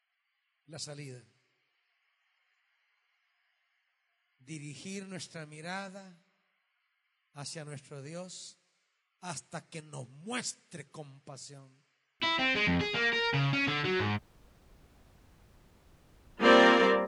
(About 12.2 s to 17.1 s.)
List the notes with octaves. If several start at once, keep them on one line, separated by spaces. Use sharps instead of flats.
E4
C4
G#3
F2
G#4
A#3
A#4
C#3
C#4
D3
F#3
G#2
G3 A#3 C4 F4 A#4 D5